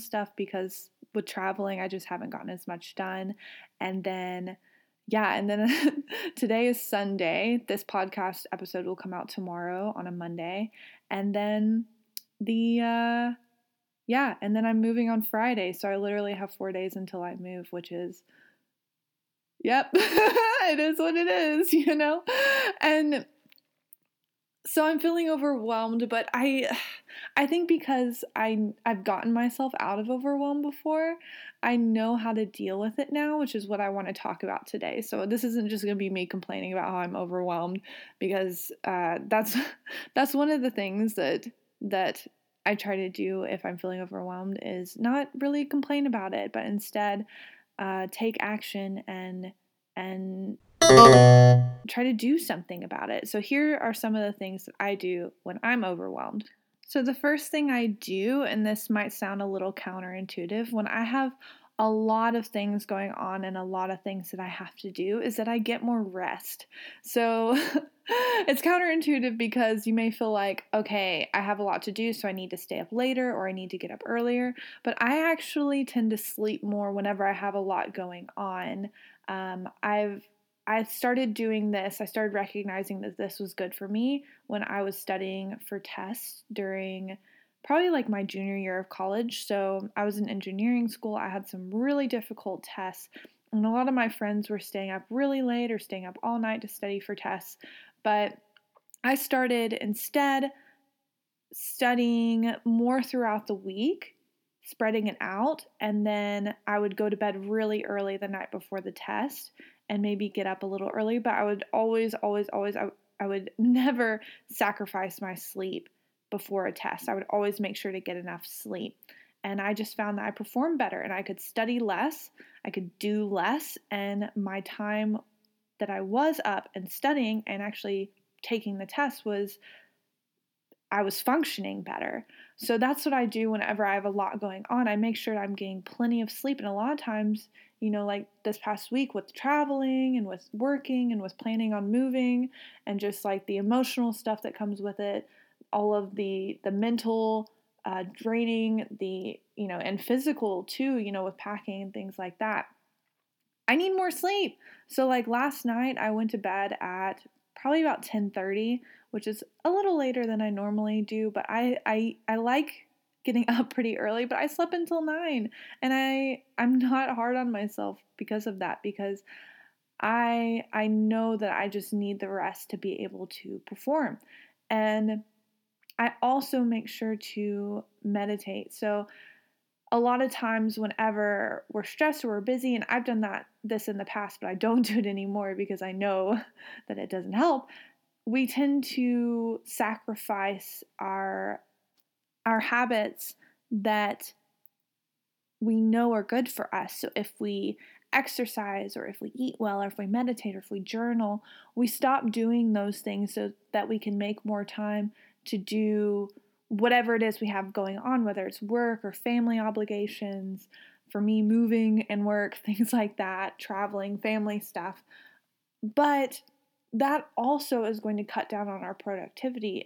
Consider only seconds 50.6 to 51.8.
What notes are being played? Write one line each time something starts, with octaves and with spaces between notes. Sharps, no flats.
E4
C3
A#3
C3
B2